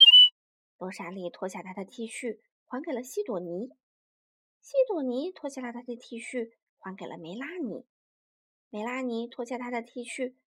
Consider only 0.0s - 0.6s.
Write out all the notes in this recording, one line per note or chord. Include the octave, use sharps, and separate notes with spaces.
G7
F7
F#7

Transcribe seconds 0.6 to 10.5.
罗莎莉脱下她的 T 恤，还给了西朵尼；西朵尼脱下了她的 T 恤。还给了梅拉尼，梅拉尼脱下她的 T 恤，